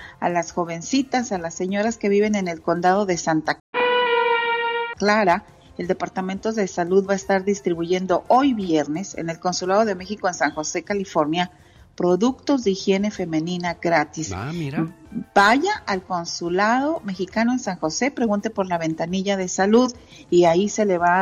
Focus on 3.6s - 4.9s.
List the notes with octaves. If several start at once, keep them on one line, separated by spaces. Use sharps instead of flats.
B4
A#4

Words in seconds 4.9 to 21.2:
Clara, el Departamento de Salud va a estar distribuyendo hoy viernes en el Consulado de México en San José, California, productos de higiene femenina gratis. Ah, mira. Vaya al consulado mexicano en San José, pregunte por la ventanilla de salud y ahí se le va